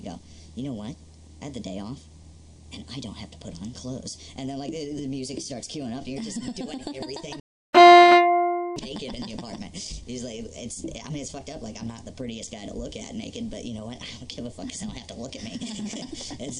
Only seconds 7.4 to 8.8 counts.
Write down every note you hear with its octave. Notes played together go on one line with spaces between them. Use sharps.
F4